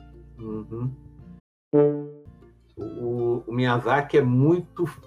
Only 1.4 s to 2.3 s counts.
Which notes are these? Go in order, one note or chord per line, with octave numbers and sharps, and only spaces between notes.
D3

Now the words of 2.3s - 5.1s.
O, o, Miyazaki é muito